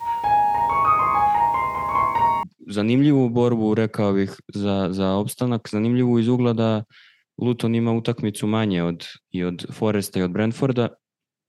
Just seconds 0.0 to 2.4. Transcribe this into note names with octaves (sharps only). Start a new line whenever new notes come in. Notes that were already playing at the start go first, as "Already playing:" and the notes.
Already playing: A#5
G#5
A#5
C#6
D#6
C6
G#5
A#5
C6
C6
C#6
C6
A#5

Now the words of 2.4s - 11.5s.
zanimljivu borbu, rekao bih, za, za opstanak, zanimljivu iz ugla da Luton ima utakmicu manje od, i od Foresta i od Brentforda